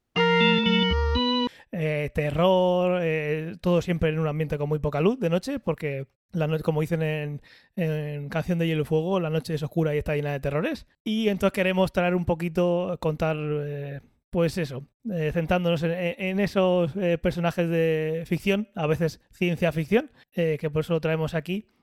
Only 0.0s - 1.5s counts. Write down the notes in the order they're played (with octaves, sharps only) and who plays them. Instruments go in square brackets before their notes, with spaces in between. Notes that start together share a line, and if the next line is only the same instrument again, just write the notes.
[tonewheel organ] F3 [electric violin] A#4
[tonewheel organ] A3
[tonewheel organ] F#3 [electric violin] A#4
[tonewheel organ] D2
[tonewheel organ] B3 [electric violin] B4